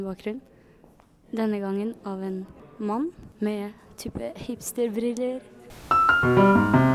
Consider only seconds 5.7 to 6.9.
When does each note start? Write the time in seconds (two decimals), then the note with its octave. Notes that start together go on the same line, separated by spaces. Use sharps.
5.91 E6
6.09 F6
6.23 B2
6.37 G3
6.55 G#2
6.74 C3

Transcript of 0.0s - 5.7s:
bakgrunn. Denne gangen av en mann med type hipsterbriller.